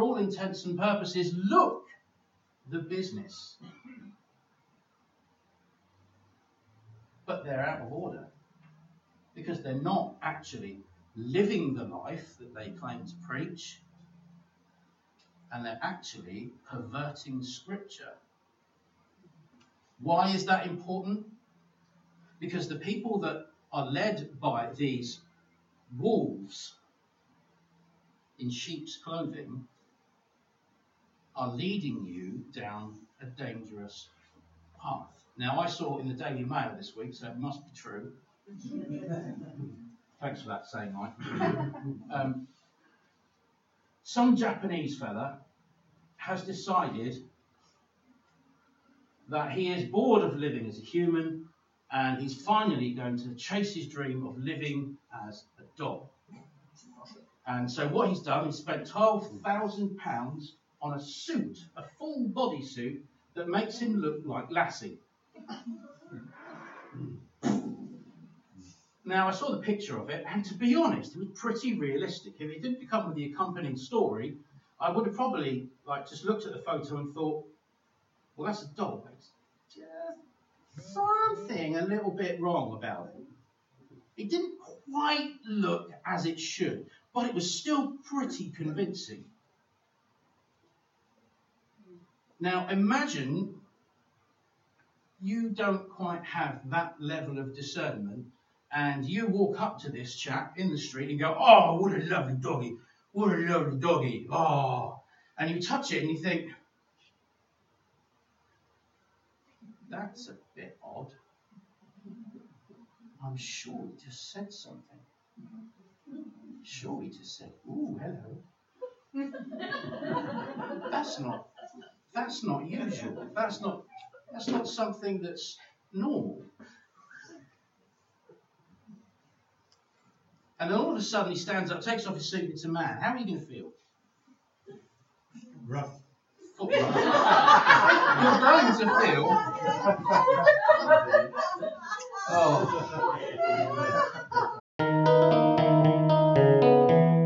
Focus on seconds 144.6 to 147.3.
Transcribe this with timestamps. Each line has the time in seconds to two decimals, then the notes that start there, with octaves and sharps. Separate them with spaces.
144.79 D#3 A#4
145.06 D#4 B4
145.22 E4
145.31 A#3 D#4
145.58 D#3 E4
145.85 D#3
146.09 D#4
146.36 C#3
146.62 B3
146.89 E3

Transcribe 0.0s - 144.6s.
all intents and purposes, look the business. But they're out of order because they're not actually living the life that they claim to preach and they're actually perverting scripture. Why is that important? Because the people that are led by these wolves in sheep's clothing are leading you down a dangerous path. Now, I saw in the Daily Mail this week, so it must be true. Thanks for that saying, Mike. um, some Japanese fella has decided that he is bored of living as a human and he's finally going to chase his dream of living as a dog. And so what he's done, he's spent £12,000 on a suit, a full body suit that makes him look like Lassie. Now, I saw the picture of it, and to be honest, it was pretty realistic. If it didn't come with the accompanying story, I would have probably like just looked at the photo and thought, well, that's a dog. It's just something a little bit wrong about it. It didn't quite look as it should, but it was still pretty convincing. Now, imagine you don't quite have that level of discernment and you walk up to this chap in the street and go, Oh, what a lovely doggy. What a lovely doggy. Oh. And you touch it and you think, That's a bit odd. I'm sure he just said something. Sure, he just said, Ooh, hello. that's not that's not usual. That's not that's not something that's normal. And then all of a sudden he stands up, takes off his suit, it's a man. How are you going to feel? Rough. You're going to feel. Oh.